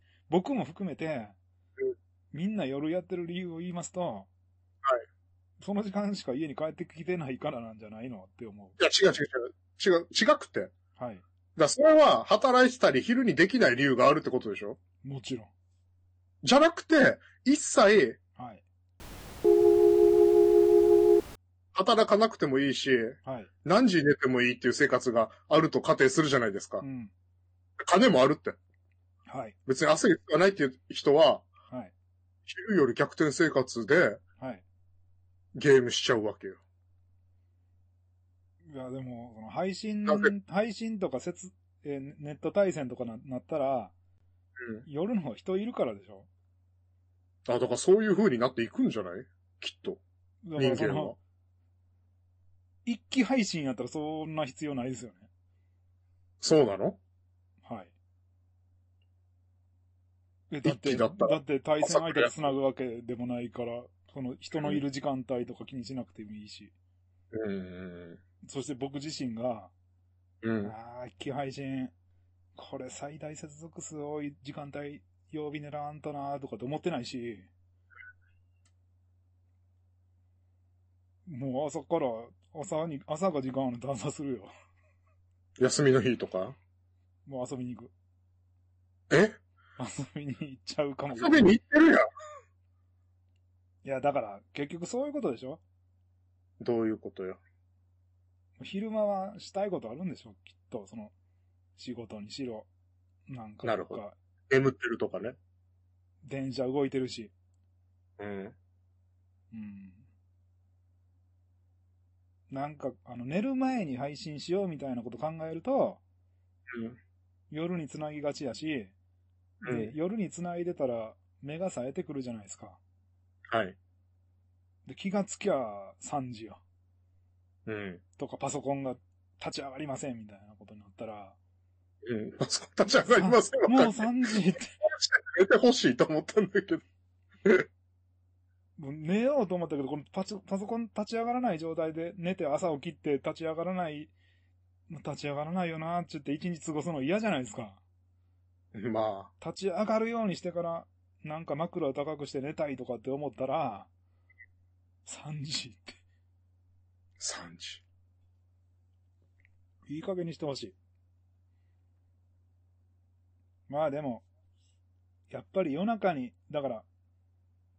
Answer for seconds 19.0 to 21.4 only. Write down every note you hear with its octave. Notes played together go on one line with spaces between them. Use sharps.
F4 G#4